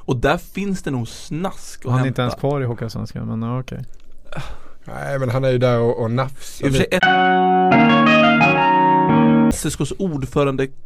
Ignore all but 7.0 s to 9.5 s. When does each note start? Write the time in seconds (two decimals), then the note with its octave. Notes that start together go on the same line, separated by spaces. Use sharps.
7.03 F#3 C#4 F#5
7.71 D#3 A#3 C#4 F5
7.89 C#5
8.06 D#5
8.23 F5
8.40 D#3 F#3 C#4 G#5
8.58 A#5
9.09 D#3 A#3 C#4